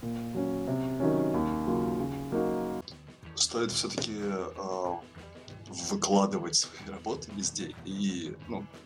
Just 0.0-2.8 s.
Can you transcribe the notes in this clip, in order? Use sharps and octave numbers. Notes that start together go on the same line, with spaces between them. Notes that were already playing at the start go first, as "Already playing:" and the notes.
A#2
F#3 C#4
C3
D#3 F#3 C#4
D#2
C#3 F#3 A#3 F4
C#3
F#3 A#3 D#4 F#4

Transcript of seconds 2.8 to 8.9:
стоит все-таки выкладывать свои работы везде и ну,